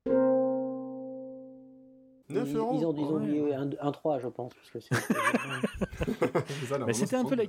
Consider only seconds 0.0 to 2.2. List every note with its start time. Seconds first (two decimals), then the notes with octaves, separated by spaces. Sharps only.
0.06 C4 A#4 C5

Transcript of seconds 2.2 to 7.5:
9 Ils- euros Ils ont, ils ont Ouais. oublié un, un 3, je pense. Parce que c'est- C'est ça, Mais normalement, c'était un peu la 30.